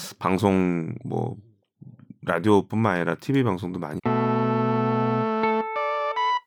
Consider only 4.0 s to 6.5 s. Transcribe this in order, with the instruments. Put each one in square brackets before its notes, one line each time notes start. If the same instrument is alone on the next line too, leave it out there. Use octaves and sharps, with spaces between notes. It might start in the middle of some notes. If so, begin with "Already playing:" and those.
[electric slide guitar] B2 [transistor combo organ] A3
[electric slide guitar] A4
[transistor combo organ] D5
B5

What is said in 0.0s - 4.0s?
방송 뭐 라디오뿐만 아니라 TV 방송도 많이